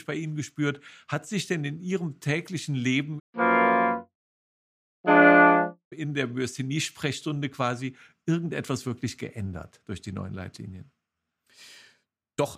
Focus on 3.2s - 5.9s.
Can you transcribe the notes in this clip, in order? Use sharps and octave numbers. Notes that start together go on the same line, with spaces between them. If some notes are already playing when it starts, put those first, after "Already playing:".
F#2 F3 A#3 F4 B4
F3 G#3 D4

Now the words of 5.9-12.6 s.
in der Myasthenie-Sprechstunde quasi irgendetwas wirklich geändert durch die neuen Leitlinien? Doch,